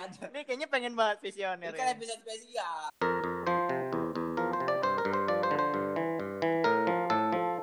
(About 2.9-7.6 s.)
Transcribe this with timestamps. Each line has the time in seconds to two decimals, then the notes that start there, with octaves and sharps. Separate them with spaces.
3.01 F2 A#4
3.24 F2
3.47 F3 C5
3.69 C3
3.93 E2
4.15 E2
4.37 F3 A#4
4.53 C5
4.60 C3
4.68 D5
4.83 G2 C5
4.98 A#4
5.05 G2
5.13 C5
5.28 F3 D5
5.43 C5
5.51 D3
5.59 C5
5.74 G2
5.96 E3
6.20 G2
6.42 E3
6.64 A2 A#4
6.87 F3
7.10 A2 A4
7.33 F3